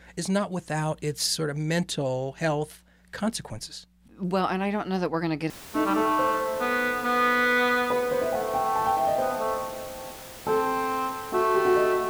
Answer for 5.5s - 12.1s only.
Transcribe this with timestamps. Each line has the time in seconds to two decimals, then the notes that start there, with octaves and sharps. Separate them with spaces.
5.75 A3 D#4
5.86 G3
5.95 A3 A4
6.19 C5
6.61 B3
7.04 B3
7.90 B4
8.11 C5
8.21 E5
8.32 A3 F#5
8.54 G5
8.76 A5
8.86 G5
8.97 E5
9.07 D#5
9.18 B3 C5
9.39 A3
10.47 C4 A4
11.32 A3 F#4
11.54 G4
11.65 F#4
11.76 D#5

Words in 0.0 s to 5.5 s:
is not without its sort of mental health consequences. Well, and I don't know that we're going to get